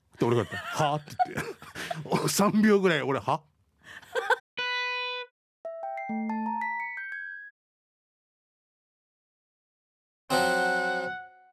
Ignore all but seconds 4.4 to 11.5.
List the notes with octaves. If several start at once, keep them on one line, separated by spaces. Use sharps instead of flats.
B4
E5
G5
C7
A3
A5
A#5
B6
C#7
G6
G#6
F3 F#3 C4 F#5